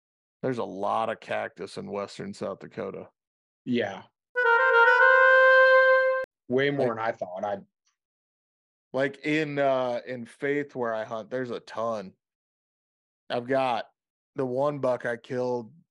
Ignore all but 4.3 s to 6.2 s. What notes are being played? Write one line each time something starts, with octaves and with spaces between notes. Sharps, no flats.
B4
A#4
C5
A#4
B4
C5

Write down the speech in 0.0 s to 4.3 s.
There's a lot of cactus in western South Dakota. yeah,